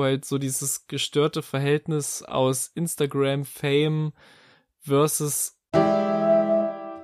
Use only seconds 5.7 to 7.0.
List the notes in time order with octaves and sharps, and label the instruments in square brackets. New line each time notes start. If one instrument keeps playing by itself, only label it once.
[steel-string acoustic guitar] E3 F#3 G#3 [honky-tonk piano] E4 G4 D5 [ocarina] E5